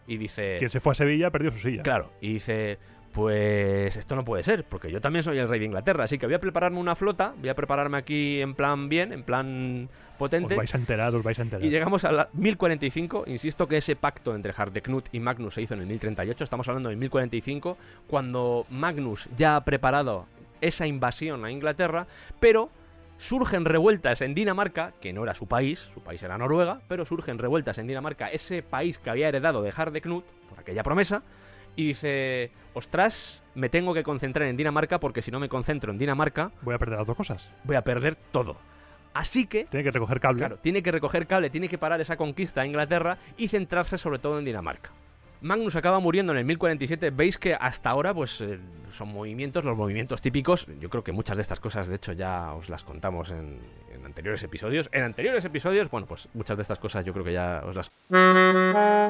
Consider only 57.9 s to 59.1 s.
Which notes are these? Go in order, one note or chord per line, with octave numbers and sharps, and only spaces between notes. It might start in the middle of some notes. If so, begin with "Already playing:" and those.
F#3
F#3
F#3
G#3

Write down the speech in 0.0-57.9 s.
Y dice... Quien se fue a Sevilla perdió su silla. Claro, y dice, pues esto no puede ser, porque yo también soy el rey de Inglaterra, así que voy a prepararme una flota, voy a prepararme aquí en plan bien, en plan potente. Os vais a enterar, os vais a enterar. Y llegamos a la 1045. Insisto que ese pacto entre Hardeknut y Magnus se hizo en el 1038. Estamos hablando de 1045, cuando Magnus ya ha preparado esa invasión a Inglaterra, pero surgen revueltas en Dinamarca, que no era su país, su país era Noruega, pero surgen revueltas en Dinamarca, ese país que había heredado de Hardeknut por aquella promesa. Y dice, ostras, me tengo que concentrar en Dinamarca porque si no me concentro en Dinamarca Voy a perder las dos cosas. voy a perder todo. Así que, Tiene que recoger cable. claro, tiene que recoger cable, tiene que parar esa conquista a Inglaterra y centrarse sobre todo en Dinamarca. Magnus acaba muriendo en el 1047. Veis que hasta ahora, pues, eh, son movimientos, los movimientos típicos. Yo creo que muchas de estas cosas, de hecho, ya os las contamos en, en anteriores episodios. En anteriores episodios, bueno, pues muchas de estas cosas yo creo que ya os las